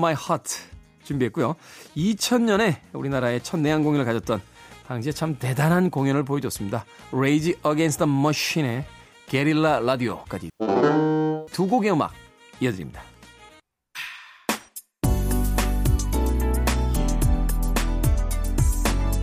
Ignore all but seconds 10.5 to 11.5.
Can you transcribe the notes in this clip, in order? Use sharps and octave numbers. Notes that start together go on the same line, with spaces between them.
A2
G2
B2
D3
D#3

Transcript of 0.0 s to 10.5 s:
My Heart 준비했고요. 2000년에 우리나라의 첫 내한 공연을 가졌던 당시에 참 대단한 공연을 보여줬습니다. Rage Against the Machine의 게릴라 라디오까지